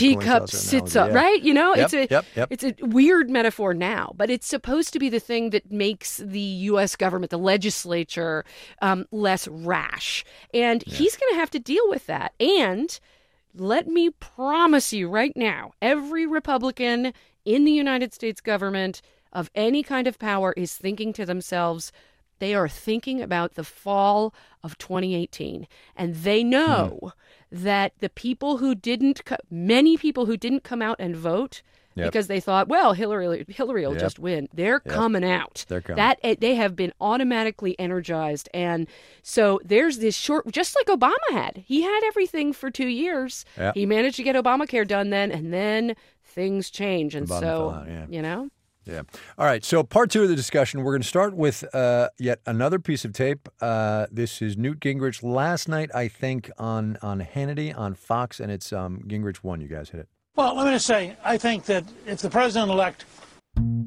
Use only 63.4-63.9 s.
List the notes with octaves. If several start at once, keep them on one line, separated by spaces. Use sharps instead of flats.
A#2